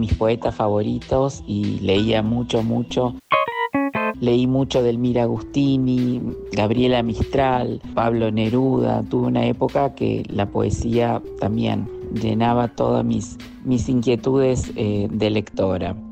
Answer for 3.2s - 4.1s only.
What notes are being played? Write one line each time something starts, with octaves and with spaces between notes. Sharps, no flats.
C#5 D#5 C6 C#6
A#4 B5
C#4
A3 A4 C5 D#5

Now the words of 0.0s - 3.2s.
mis poetas favoritos y leía mucho, mucho.